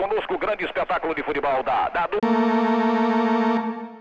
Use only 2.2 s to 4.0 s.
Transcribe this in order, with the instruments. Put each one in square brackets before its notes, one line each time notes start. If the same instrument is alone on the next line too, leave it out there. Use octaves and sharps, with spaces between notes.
[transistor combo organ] A3 A#3